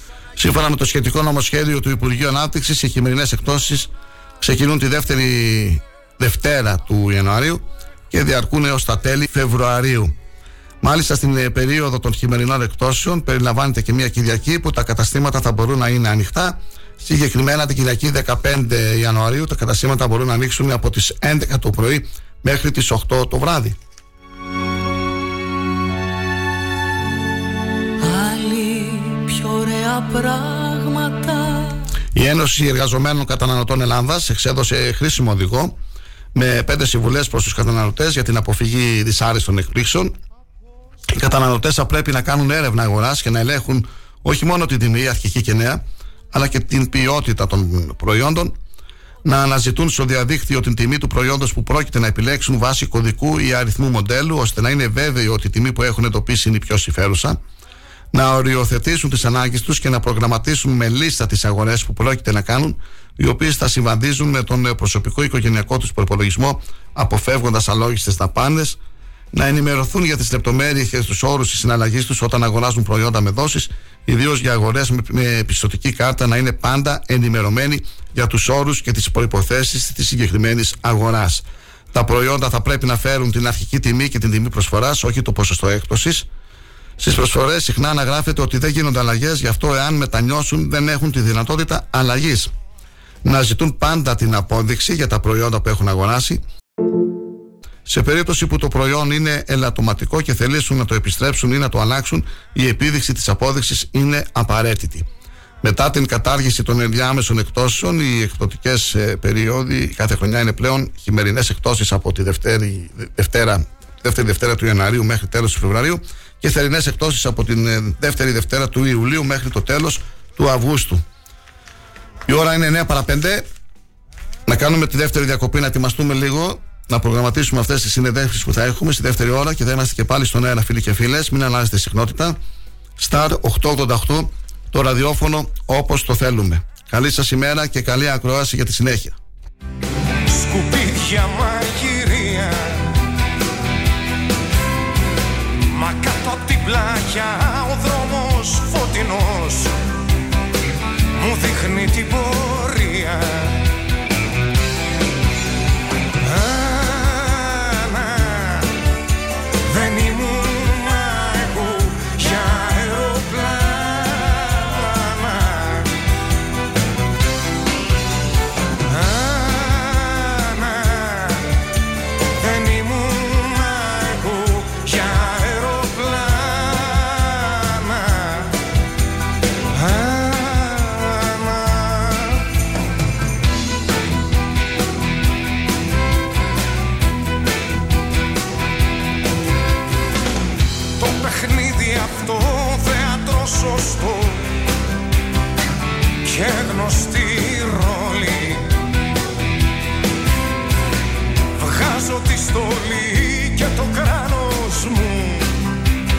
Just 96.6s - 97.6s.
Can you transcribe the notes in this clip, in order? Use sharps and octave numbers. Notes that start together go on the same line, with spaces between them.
F3 A3
F3 A3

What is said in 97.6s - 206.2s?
Σε περίπτωση που το προϊόν είναι ελαττωματικό και θελήσουν να το επιστρέψουν ή να το αλλάξουν, η επίδειξη της απόδειξης είναι απαραίτητη. Μετά την κατάργηση των ενδιάμεσων εκτόσεων, οι εκπτωτικές ε, περίοδοι κάθε χρονιά είναι πλέον χειμερινές εκτόσεις από τη Δευτέρη, Δευτέρα, δεύτερη Δευτέρα του Ιανουαρίου μέχρι τέλος του Φεβρουαρίου και θερινές εκτόσεις από την ε, δεύτερη Δευτέρα του Ιουλίου μέχρι το τέλος του Αυγούστου. Η ώρα είναι 9 παρα 5. Να κάνουμε τη δεύτερη διακοπή, να ετοιμαστούμε λίγο, να προγραμματίσουμε αυτές τις συνεδέξει που θα έχουμε στη δεύτερη ώρα και θα είμαστε και πάλι στον αέρα, φίλοι και φίλες. Μην αλλάζετε συχνότητα. Star 888, το ραδιόφωνο όπως το θέλουμε. Καλή σας ημέρα και καλή ακρόαση για τη συνέχεια. Σκουπίδια μαγειρία Κάτω απ' την πλάγια ο δρόμος φωτεινός Μου δείχνει την πορεία στολή και το κράνος μου.